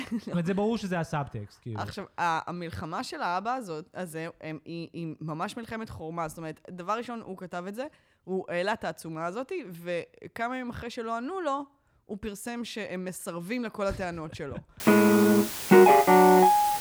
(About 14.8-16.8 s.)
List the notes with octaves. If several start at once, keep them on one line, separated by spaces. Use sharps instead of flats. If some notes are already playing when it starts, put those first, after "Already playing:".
A2 G#3
G3 F#4 A#4
G4 G#4 D5 F5 G#5
F#3 D4
G#5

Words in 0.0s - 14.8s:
זאת אומרת, זה ברור שזה הסאבטקסט, כאילו. עכשיו, המלחמה של האבא הזאת, הזה, הם, היא, היא ממש מלחמת חורמה. זאת אומרת, דבר ראשון, הוא כתב את זה, הוא העלה את העצומה הזאת, וכמה ימים אחרי שלא ענו לו, הוא פרסם שהם מסרבים לכל הטענות שלו.